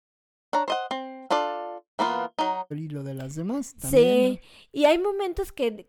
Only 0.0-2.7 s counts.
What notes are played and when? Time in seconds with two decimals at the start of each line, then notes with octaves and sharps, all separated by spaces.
0.53 D4 C#5 A#5
0.68 C5 D#5 F#5
0.91 C4
1.30 D4 F4 A4 D5
1.99 E3 A#3 B3 F4
2.39 F#3 D#4